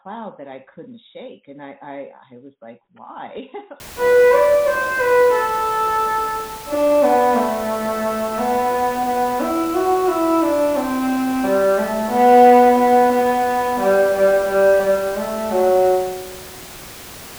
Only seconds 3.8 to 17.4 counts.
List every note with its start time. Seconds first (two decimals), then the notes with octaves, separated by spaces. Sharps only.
3.98 B4
4.32 D5
4.66 C5
5.00 B4
5.34 A4
6.69 D4
7.03 B3
7.37 A3
8.39 B3
9.06 B3
9.40 E4
9.74 F#4
10.08 E4
10.42 D4
10.76 C4
11.43 G3
11.78 A3
12.11 B3
12.79 B3
13.13 B3
13.80 G3
14.15 G3
14.48 G3
14.83 G3
15.16 A3
15.50 F#3